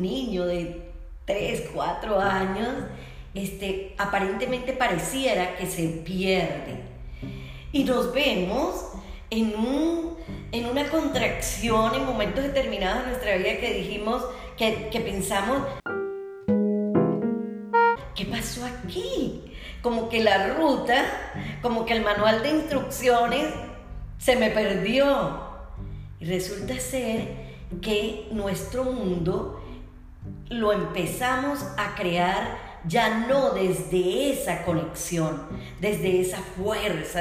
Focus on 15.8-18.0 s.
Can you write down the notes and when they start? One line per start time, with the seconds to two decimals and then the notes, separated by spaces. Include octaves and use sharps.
15.86 G4 F6
16.48 G#3 B4
16.94 C3 E3 F4
17.22 A#3
17.74 A#4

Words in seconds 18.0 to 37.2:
¿qué pasó aquí? Como que la ruta, como que el manual de instrucciones se me perdió. Y resulta ser que nuestro mundo lo empezamos a crear ya no desde esa conexión, desde esa fuerza,